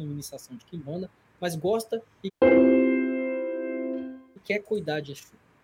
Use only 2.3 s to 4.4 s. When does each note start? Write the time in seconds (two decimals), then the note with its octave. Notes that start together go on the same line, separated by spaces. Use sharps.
2.42 C4 E4 F4 G4 C5